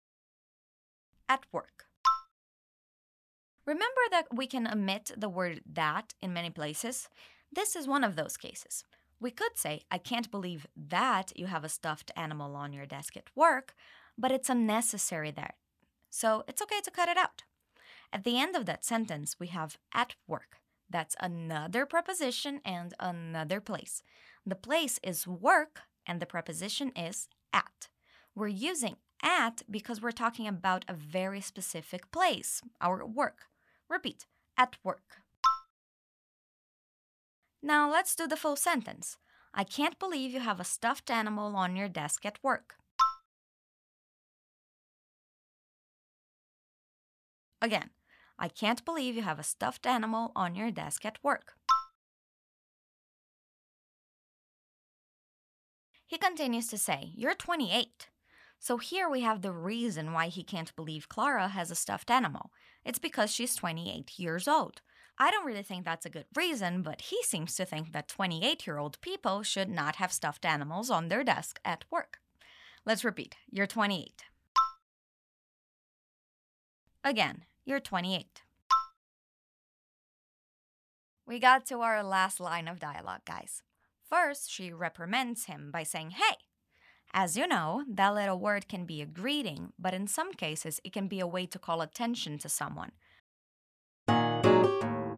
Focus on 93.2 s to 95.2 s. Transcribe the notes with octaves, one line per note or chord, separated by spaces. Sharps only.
A#2 D#3 F#5 G#5
A#2 F#3 G#3 D#4 D5
G4 C#5
D#2 A2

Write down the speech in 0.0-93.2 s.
at work. Remember that we can omit the word that in many places? This is one of those cases. We could say, I can't believe that you have a stuffed animal on your desk at work, but it's unnecessary there. So it's okay to cut it out. At the end of that sentence, we have at work. That's another preposition and another place. The place is work and the preposition is at. We're using at because we're talking about a very specific place, our work. Repeat, at work. Now let's do the full sentence. I can't believe you have a stuffed animal on your desk at work. Again, I can't believe you have a stuffed animal on your desk at work. He continues to say, You're 28. So here we have the reason why he can't believe Clara has a stuffed animal. It's because she's 28 years old. I don't really think that's a good reason, but he seems to think that 28 year old people should not have stuffed animals on their desk at work. Let's repeat you're 28. Again, you're 28. We got to our last line of dialogue, guys. First, she reprimands him by saying, Hey, as you know, that little word can be a greeting, but in some cases, it can be a way to call attention to someone.